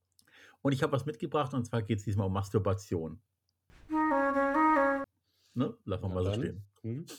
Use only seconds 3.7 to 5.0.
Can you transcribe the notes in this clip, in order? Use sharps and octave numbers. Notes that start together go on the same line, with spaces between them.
D#4
C#4
C#4
D#4
C#4